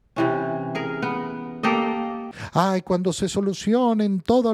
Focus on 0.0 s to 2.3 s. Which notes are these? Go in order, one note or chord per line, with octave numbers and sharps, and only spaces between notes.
C3 E3 C#4
G#4 A#4
B3
A#3 G4 A4 D#5